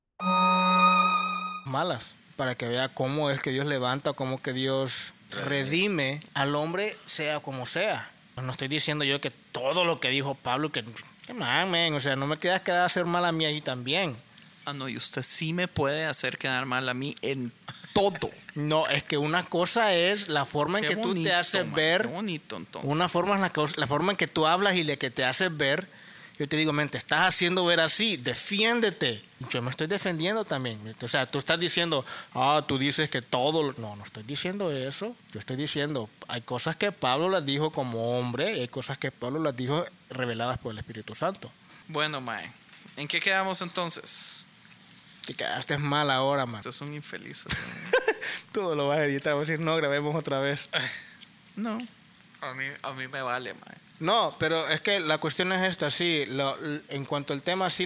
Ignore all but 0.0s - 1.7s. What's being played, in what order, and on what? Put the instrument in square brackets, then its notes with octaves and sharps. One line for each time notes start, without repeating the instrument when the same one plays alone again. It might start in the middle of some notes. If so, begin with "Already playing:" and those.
[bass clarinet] F#3 [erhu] D#6